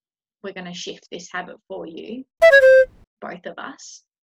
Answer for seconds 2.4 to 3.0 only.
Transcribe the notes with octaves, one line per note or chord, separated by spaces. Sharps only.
E5
C#5
C5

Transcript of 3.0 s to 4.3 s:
both of us.